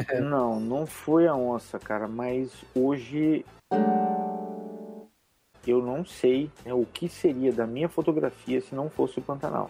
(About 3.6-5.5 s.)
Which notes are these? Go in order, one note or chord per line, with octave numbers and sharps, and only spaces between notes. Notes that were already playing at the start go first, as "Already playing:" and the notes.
F#3 G#3 A3 D4 G4 F#5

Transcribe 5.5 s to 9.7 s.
eu não sei né, o que seria da minha fotografia se não fosse o Pantanal.